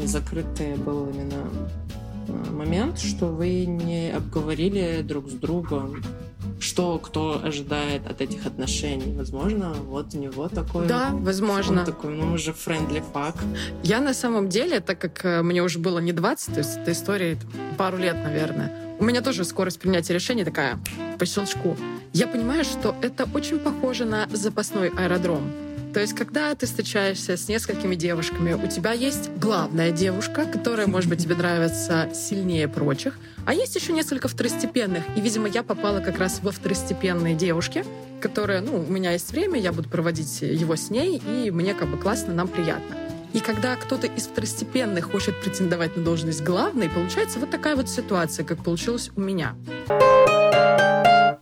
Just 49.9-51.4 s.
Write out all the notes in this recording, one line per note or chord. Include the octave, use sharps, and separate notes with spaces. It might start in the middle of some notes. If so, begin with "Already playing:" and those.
Already playing: D3 G#3
C5
D#5
D3 G#3 F5
G5
F5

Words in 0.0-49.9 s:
не закрытый был именно момент, что вы не обговорили друг с другом что кто ожидает от этих отношений. Возможно, вот у него такой... Да, возможно. Он такой, ну, уже friendly fuck. Я на самом деле, так как э, мне уже было не 20, то есть эта история пару лет, наверное, у меня тоже скорость принятия решений такая по щелчку. Я понимаю, что это очень похоже на запасной аэродром. То есть, когда ты встречаешься с несколькими девушками, у тебя есть главная девушка, которая, может быть, тебе нравится сильнее прочих, а есть еще несколько второстепенных. И, видимо, я попала как раз во второстепенные девушки, которые, ну, у меня есть время, я буду проводить его с ней, и мне как бы классно, нам приятно. И когда кто-то из второстепенных хочет претендовать на должность главной, получается вот такая вот ситуация, как получилось у меня.